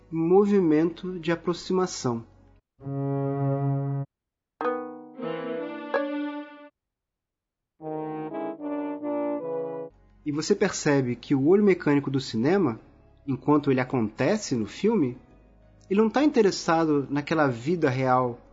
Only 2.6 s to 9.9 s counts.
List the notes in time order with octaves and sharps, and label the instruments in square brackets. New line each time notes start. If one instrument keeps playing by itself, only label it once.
[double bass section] C#3
[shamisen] D#3 B3
[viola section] E3 A#3 C4
D4
[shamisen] C#5 D5
[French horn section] D2 D#3
D3 D#3 G#3 C#4 D#4 E4
F#2 D4
A#2 D4
C#3 E3 B4